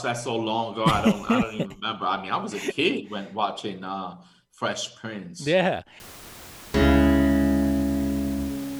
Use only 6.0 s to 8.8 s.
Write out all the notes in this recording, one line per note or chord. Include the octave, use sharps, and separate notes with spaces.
D2 C#3 G#3 E4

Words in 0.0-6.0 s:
that so long ago. I don't. I don't even remember. I mean, I was a kid when watching uh, Fresh Prince. Yeah.